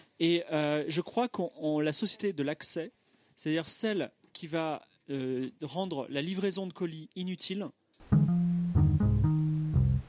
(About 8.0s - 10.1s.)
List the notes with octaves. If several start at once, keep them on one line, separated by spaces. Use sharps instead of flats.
D3 E3 G#3
F3
E2 G2 D3 D#3
C2 G#2 G#3
D#3
F1 C2